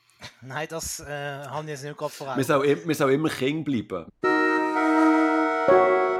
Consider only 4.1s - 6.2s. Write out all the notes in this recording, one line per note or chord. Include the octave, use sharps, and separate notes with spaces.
D#4 F#4 A#4 D#5 E6
A#4 E5 F#5
F#4 C#5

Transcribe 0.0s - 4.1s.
Nein, das äh, habe ich jetzt nicht gerade vor Augen. Wir sollen, wir sollen immer Kind bleiben.